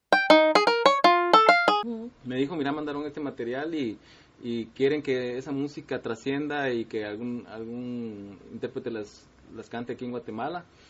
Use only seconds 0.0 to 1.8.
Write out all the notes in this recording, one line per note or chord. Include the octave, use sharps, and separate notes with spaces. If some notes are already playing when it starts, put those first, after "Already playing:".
G5
D#4
G#4
A#4
C#5
F4
A4
F5
G#4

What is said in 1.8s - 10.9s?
me dijo, mira, mandaron este material y, y quieren que esa música trascienda y que algún, algún intérprete las, las cante aquí en Guatemala.